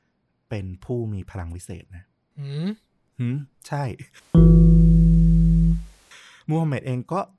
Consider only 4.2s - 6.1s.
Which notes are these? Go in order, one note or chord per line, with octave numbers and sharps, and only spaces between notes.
G1 E3